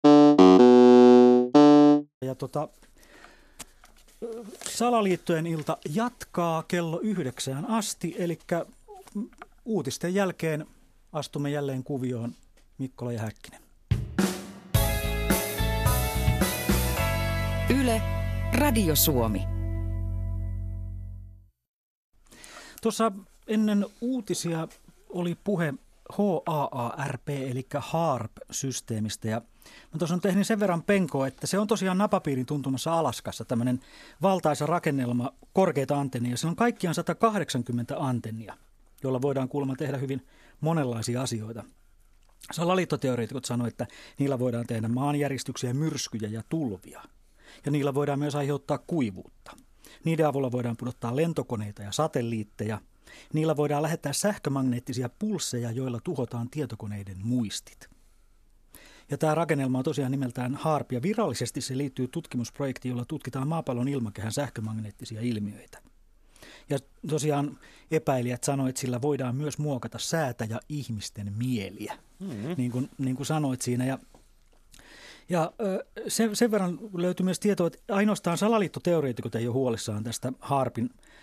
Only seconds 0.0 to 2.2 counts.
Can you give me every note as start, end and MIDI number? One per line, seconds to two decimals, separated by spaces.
0.04 0.32 50
0.38 0.59 42
0.59 1.43 47
1.54 1.95 50